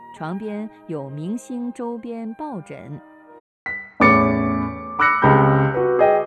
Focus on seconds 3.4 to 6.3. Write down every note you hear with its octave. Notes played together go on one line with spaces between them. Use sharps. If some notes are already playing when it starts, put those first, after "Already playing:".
B6
E2 A2 C#4 D6 A6 C#7
B5 D6 E6 F#6 A#6 C#7
C#2 C4 G4 B5 G6
F#4 B4
G#4 D#5 G5